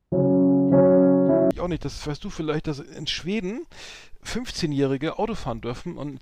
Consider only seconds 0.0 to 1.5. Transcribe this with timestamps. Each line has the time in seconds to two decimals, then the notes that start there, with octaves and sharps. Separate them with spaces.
0.12 C#3 F#3 C#4
0.70 C#3 F#3 C#4
1.28 F#3 C#4 E4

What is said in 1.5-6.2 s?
ich auch nicht, das weißt du vielleicht, dass in Schweden 15-Jährige Auto fahren dürfen und